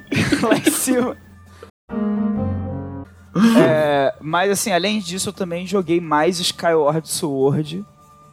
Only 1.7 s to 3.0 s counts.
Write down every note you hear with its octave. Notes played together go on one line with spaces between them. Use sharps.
G#3 A#3
F#1 C4
C#3